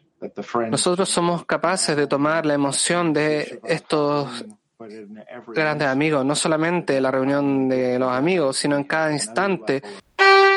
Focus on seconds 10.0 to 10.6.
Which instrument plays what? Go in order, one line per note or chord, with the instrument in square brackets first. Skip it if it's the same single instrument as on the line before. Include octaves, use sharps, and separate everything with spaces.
[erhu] G4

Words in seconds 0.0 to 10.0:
that the friends nosotros somos capaces de tomar la emoción de estos grandes amigos, no solamente la reunión de los amigos, sino en cada instante.